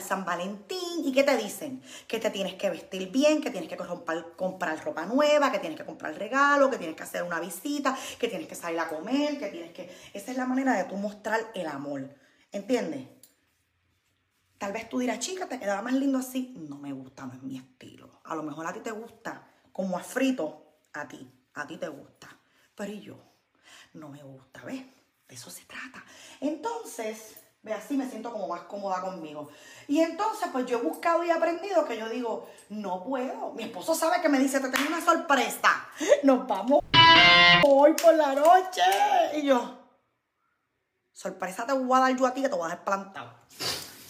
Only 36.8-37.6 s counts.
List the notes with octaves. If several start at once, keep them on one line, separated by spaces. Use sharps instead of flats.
E4
C5 F5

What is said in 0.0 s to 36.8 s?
San Valentín, y que te dicen que te tienes que vestir bien, que tienes que comprar, comprar ropa nueva, que tienes que comprar regalo, que tienes que hacer una visita, que tienes que salir a comer, que tienes que... Esa es la manera de tú mostrar el amor, ¿entiendes? Tal vez tú dirás, chica, te quedaba más lindo así. No me gusta, no es mi estilo. A lo mejor a ti te gusta, como a frito, a ti, a ti te gusta. Pero y yo, no me gusta, ¿ves? De eso se trata. Entonces, Ve, así me siento como más cómoda conmigo. Y entonces, pues yo he buscado y aprendido que yo digo, no puedo. Mi esposo sabe que me dice, te tengo una sorpresa. Nos vamos